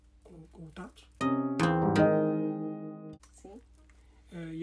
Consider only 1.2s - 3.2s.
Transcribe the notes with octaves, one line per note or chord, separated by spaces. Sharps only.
C3 C#4 D#5
E2 C4
G#2 G3
D#3 G#3 D#5